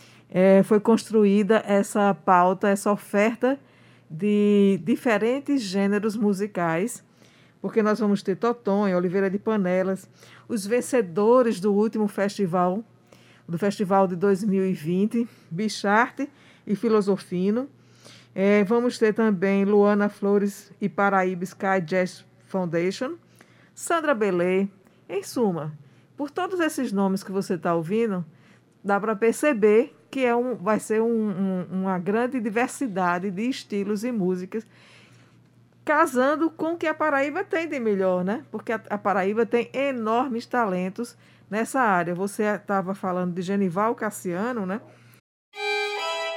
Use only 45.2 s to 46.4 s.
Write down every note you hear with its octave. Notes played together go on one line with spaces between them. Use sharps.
G#4 G5
E5 B5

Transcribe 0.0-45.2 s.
é, foi construída essa pauta, essa oferta de diferentes gêneros musicais, porque nós vamos ter Totonho, Oliveira de Panelas, os vencedores do último festival, do festival de 2020, Bicharte e Filosofino. É, vamos ter também Luana Flores e Paraíba Sky Jazz Foundation, Sandra Belê. Em suma, por todos esses nomes que você está ouvindo, dá para perceber que é um, vai ser um, um, uma grande diversidade de estilos e músicas, casando com o que a Paraíba tem de melhor, né? Porque a, a Paraíba tem enormes talentos nessa área. Você estava falando de Genival Cassiano, né?